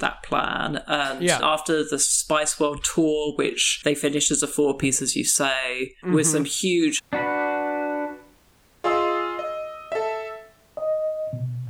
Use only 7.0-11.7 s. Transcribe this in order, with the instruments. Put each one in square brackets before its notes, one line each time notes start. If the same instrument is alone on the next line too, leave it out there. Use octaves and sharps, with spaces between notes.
[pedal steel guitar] D4 F#4 B4
[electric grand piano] F4 G#4 D#5 C6 E6
D#5
A4 E5
[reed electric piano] D#5
B2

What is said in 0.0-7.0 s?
that plan. And Yeah. after the Spice World tour, which they finished as a four piece, as you say, with Mhm. some huge